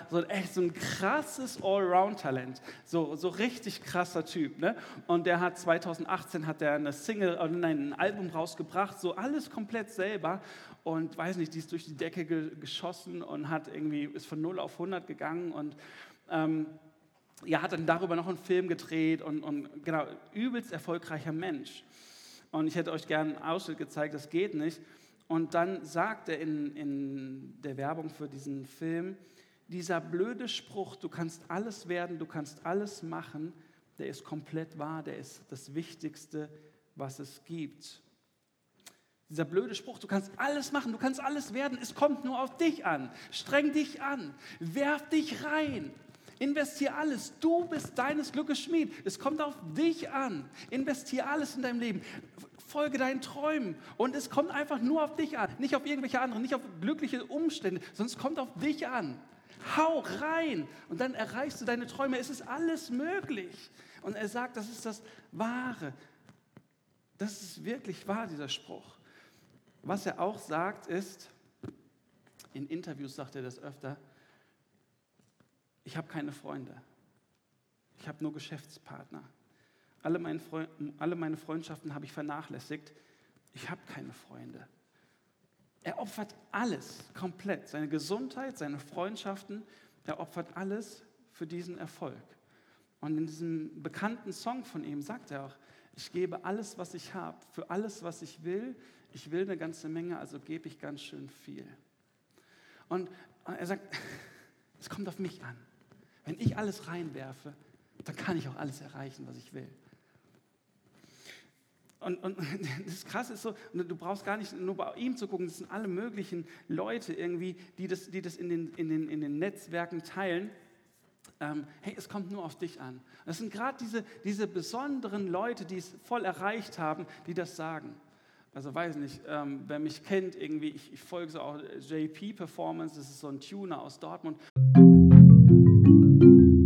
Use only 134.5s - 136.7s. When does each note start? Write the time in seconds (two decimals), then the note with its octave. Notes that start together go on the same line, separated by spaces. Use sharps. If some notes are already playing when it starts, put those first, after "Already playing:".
134.56 C3
134.75 F3 C4 G4
134.93 E2
135.11 C3 F3 G#3
135.30 A#2
135.48 F3 C4 F4
135.67 G#2
135.85 G3 C#4 E4
136.03 C#3
136.21 G3 C4 F4
136.39 E2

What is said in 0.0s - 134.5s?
So echt so ein krasses Allround-Talent. So, so richtig krasser Typ. Ne? Und der hat 2018 hat er eine Single, äh, nein, ein Album rausgebracht, so alles komplett selber. Und weiß nicht, die ist durch die Decke ge geschossen und hat irgendwie, ist von 0 auf 100 gegangen und ähm, ja, hat dann darüber noch einen Film gedreht und, und genau, übelst erfolgreicher Mensch. Und ich hätte euch gerne einen Ausschnitt gezeigt, das geht nicht. Und dann sagt er in, in der Werbung für diesen Film, dieser blöde Spruch, du kannst alles werden, du kannst alles machen, der ist komplett wahr, der ist das Wichtigste, was es gibt. Dieser blöde Spruch, du kannst alles machen, du kannst alles werden, es kommt nur auf dich an. Streng dich an, werf dich rein, investier alles. Du bist deines Glückes Schmied. Es kommt auf dich an. Investier alles in deinem Leben. Folge deinen Träumen. Und es kommt einfach nur auf dich an. Nicht auf irgendwelche anderen, nicht auf glückliche Umstände, sondern es kommt auf dich an. Hau rein und dann erreichst du deine Träume. Es ist alles möglich. Und er sagt, das ist das Wahre. Das ist wirklich wahr, dieser Spruch. Was er auch sagt ist, in Interviews sagt er das öfter, ich habe keine Freunde. Ich habe nur Geschäftspartner. Alle meine, Freund alle meine Freundschaften habe ich vernachlässigt. Ich habe keine Freunde. Er opfert alles komplett, seine Gesundheit, seine Freundschaften, er opfert alles für diesen Erfolg. Und in diesem bekannten Song von ihm sagt er auch, ich gebe alles, was ich habe, für alles, was ich will. Ich will eine ganze Menge, also gebe ich ganz schön viel. Und er sagt, es kommt auf mich an. Wenn ich alles reinwerfe, dann kann ich auch alles erreichen, was ich will. Und, und das Krasse ist so, du brauchst gar nicht nur bei ihm zu gucken, das sind alle möglichen Leute irgendwie, die das, die das in, den, in, den, in den Netzwerken teilen. Ähm, hey, es kommt nur auf dich an. Das sind gerade diese, diese besonderen Leute, die es voll erreicht haben, die das sagen. Also weiß nicht, ähm, wer mich kennt, irgendwie, ich, ich folge so auch JP Performance, das ist so ein Tuner aus Dortmund.